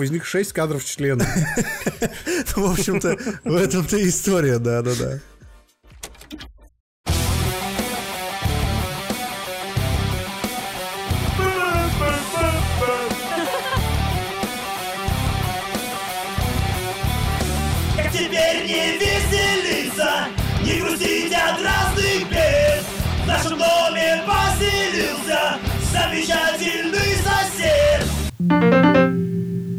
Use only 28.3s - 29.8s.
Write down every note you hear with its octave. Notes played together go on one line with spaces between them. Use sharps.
F3
D4
F3 A#3
F3 C4
D4
G4
C4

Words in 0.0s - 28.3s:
из них 6 кадров членов. В общем-то, в этом-то история, да-да-да. Замечательный сосед.